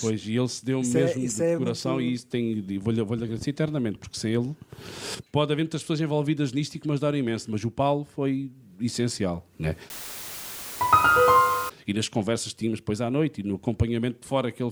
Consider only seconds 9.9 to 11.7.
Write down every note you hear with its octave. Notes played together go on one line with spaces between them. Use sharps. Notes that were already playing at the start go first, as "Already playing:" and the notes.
B5
D#6
F6
B4
C6